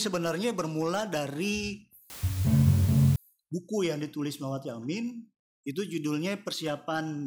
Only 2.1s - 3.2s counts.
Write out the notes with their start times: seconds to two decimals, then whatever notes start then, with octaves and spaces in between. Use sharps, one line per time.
2.23 F#2
2.45 C#3 A3
2.66 F#2
2.88 C#3 A3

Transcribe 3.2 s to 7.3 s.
buku yang ditulis Muhammad Yamin itu judulnya persiapan